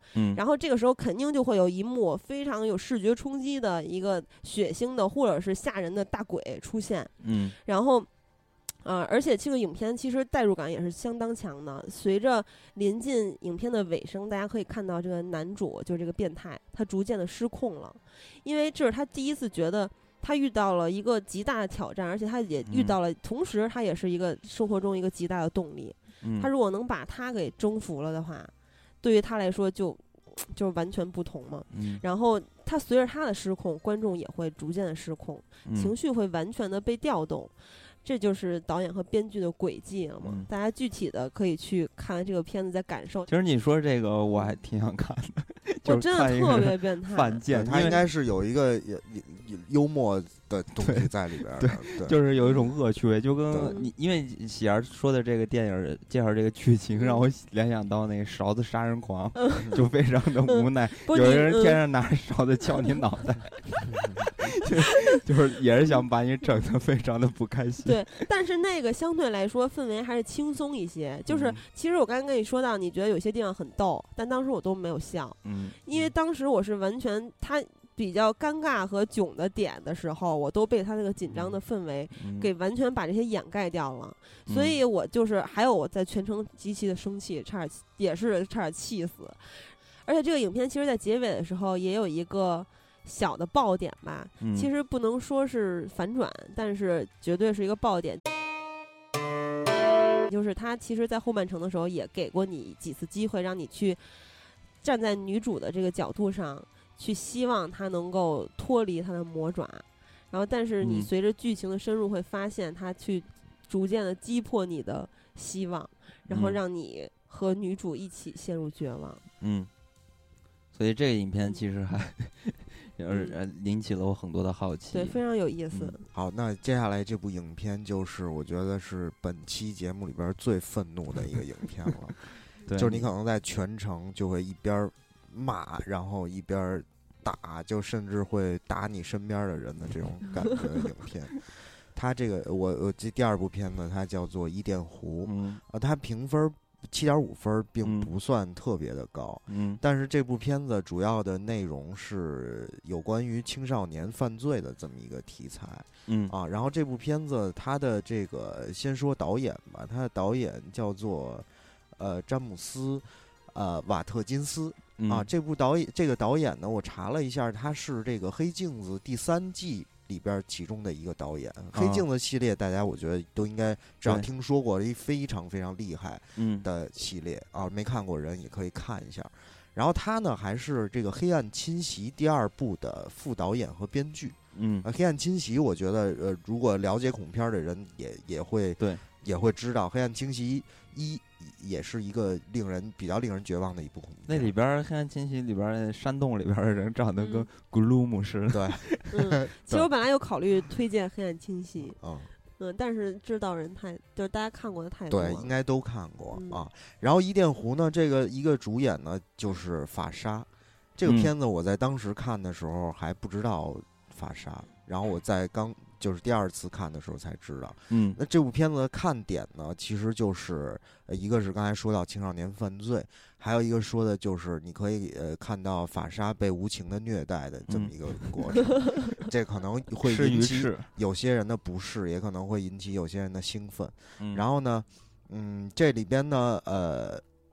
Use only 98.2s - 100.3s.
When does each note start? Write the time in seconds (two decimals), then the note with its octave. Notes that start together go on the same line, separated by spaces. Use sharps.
98.26 D#4
99.14 D3
99.66 G3 A3 E4 F4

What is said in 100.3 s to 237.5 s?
就是他其实，在后半程的时候也给过你几次机会，让你去站在女主的这个角度上去，希望她能够脱离她的魔爪。然后，但是你嗯随着剧情的深入，会发现他去逐渐的击破你的希望，然后嗯让你和女主一起陷入绝望。嗯，所以这个影片其实还就是呃引起了我很多的好奇。对，非常有意思。嗯好，那接下来这部影片就是我觉得是本期节目里边最愤怒的一个影片了，对，就是你可能在全程就会一边骂，然后一边打，就甚至会打你身边的人的这种感觉的影片。它这个我我这第二部片子，它叫做《伊甸湖》嗯啊，它评分七点五分，并嗯不算特别的高。嗯但是这部片子主要的内容是有关于青少年犯罪的这么一个题材嗯啊。然后这部片子它的这个先说导演吧，它的导演叫做呃詹姆斯呃瓦特金斯嗯啊。这部导演这个导演呢，我查了一下，他是这个《黑镜子》第三季里边其中的一个导演。黑镜的系列，大家我觉得都应该只要听说过，一非常非常厉害嗯的系列啊，没看过人也可以看一下。然后他呢，还是这个《黑暗侵袭》第二部的副导演和编剧。嗯呃，《黑暗侵袭》，我觉得呃，如果了解恐怖片的人也也会对也会知道，《黑暗侵袭一》也是一个令人比较令人绝望的一部恐怖片。那里边儿《黑暗侵袭》里边山洞里边儿的人长得跟嗯咕噜姆似的。对，嗯， 其实我本来有考虑推荐《黑暗侵袭》，嗯，嗯，但是知道人太就是大家看过的太多，对，应该都看过、嗯啊。然后《伊甸湖》呢，这个一个主演呢就是法沙。这个嗯片子我在当时看的时候还不知道法沙，然后我在刚就是第二次看的时候才知道。嗯那这部片子的看点呢，其实就是呃，一个是刚才说到青少年犯罪，还有一个说的就是你可以呃看到法沙被无情的虐待的这么一个过程，这可能会引起。有些人的不适，也可能会引起有些人的兴奋。嗯然后呢，嗯，这里边呢，呃，